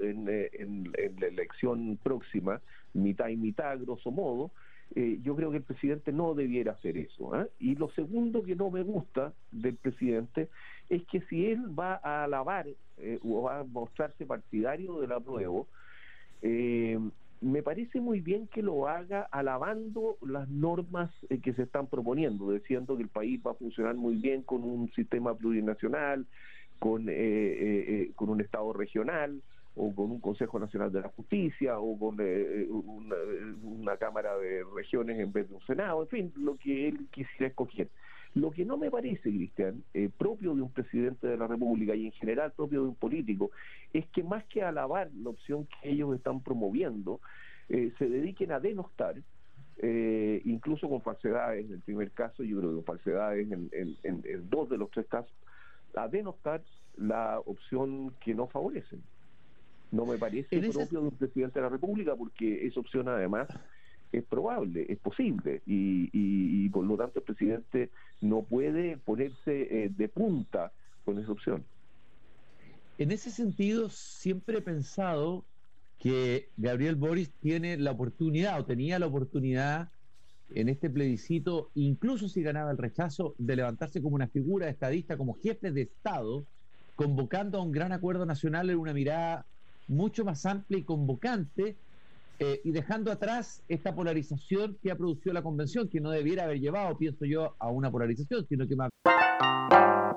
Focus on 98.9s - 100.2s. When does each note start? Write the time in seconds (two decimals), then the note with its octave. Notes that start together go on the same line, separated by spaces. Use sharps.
99.06 E4 C5 F5 A#5 D#6
99.17 F#5 A5
99.40 C3 A#5
99.71 G#2 G3 F4 C#5 F#5 G5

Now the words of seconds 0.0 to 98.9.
en, eh, en, la elección próxima, mitad y mitad, grosso modo. Yo creo que el presidente no debiera hacer eso. Y lo segundo que no me gusta del presidente es que si él va a alabar o va a mostrarse partidario del apruebo, eh, me parece muy bien que lo haga alabando las normas eh, que se están proponiendo, diciendo que el país va a funcionar muy bien con un sistema plurinacional, con, eh, eh, con un Estado regional o con un Consejo Nacional de la Justicia o con una, una Cámara de Regiones en vez de un Senado, en fin, lo que él quisiera escoger. Lo que no me parece, Cristian, eh, propio de un presidente de la República y en general propio de un político, es que más que alabar la opción que ellos están promoviendo, eh, se dediquen a denostar, eh, incluso con falsedades, en el primer caso yo creo que con falsedades en, dos de los tres casos, a denostar la opción que no favorecen. No me parece propio de un presidente de la República porque esa opción además es probable, es posible, y, por lo tanto el presidente no puede ponerse eh, de punta con esa opción. En ese sentido, siempre he pensado que Gabriel Boris tiene la oportunidad o tenía la oportunidad en este plebiscito, incluso si ganaba el rechazo, de levantarse como una figura estadista, como jefe de Estado, convocando a un gran acuerdo nacional en una mirada mucho más amplia y convocante eh, y dejando atrás esta polarización que ha producido la convención, que no debiera haber llevado, pienso yo, a una polarización, sino que más